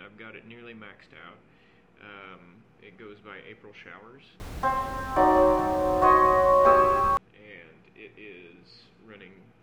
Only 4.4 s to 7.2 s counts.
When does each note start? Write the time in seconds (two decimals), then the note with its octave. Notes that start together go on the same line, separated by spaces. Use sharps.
4.63 C4
5.16 F#3 D#4 D5
6.02 F#4 C#5 D#5 C6
6.65 G4 C#5 D#6 E6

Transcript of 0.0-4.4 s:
I've got it nearly maxed out. Um, it goes by April Showers,